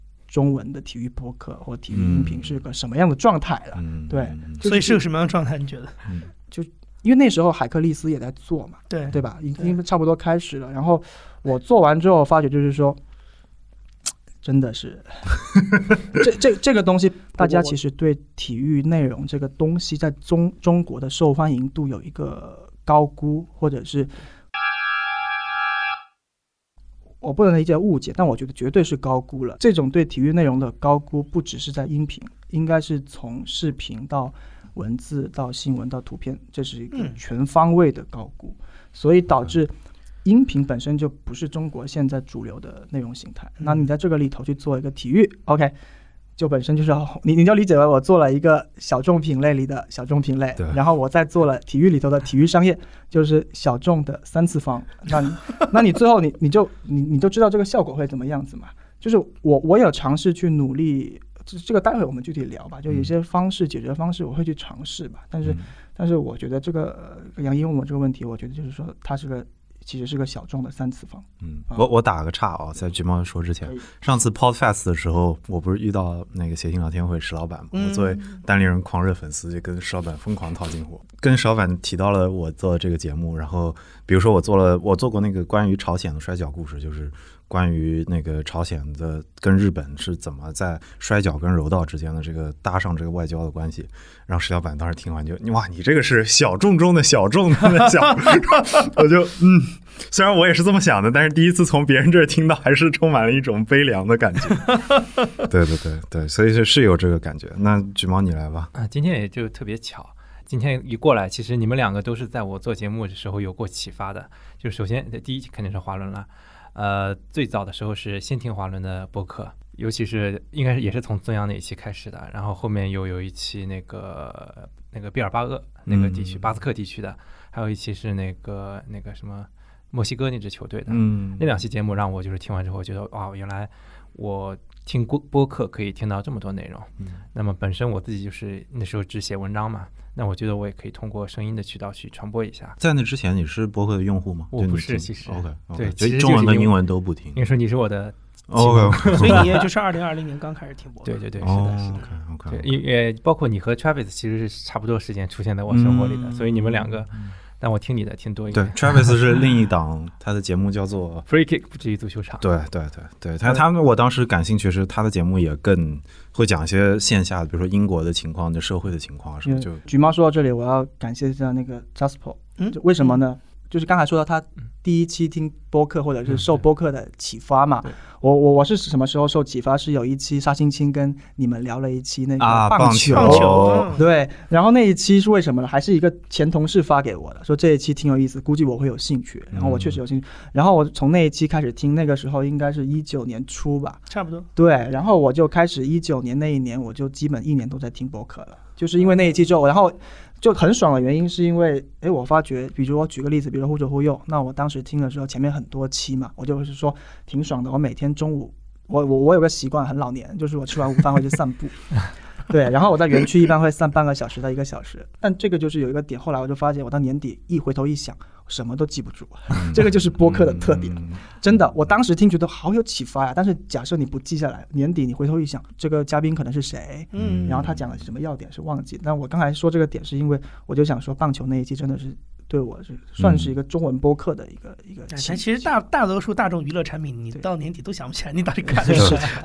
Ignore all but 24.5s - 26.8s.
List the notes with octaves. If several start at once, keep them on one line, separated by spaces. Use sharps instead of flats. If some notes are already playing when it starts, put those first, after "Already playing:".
G5 G#5 D6 E6 F6 G#6